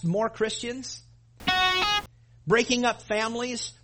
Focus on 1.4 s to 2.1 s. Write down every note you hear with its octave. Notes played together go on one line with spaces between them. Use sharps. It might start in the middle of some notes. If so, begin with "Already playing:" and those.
F#4
G#4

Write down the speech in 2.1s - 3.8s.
breaking up families,